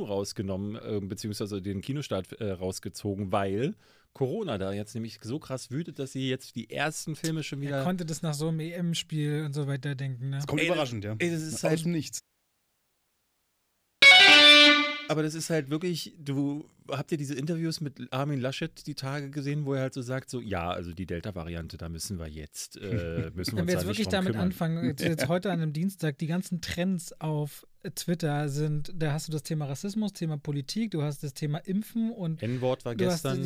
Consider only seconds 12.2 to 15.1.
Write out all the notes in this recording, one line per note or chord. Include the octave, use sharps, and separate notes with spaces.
C#5
F#5
G4
D4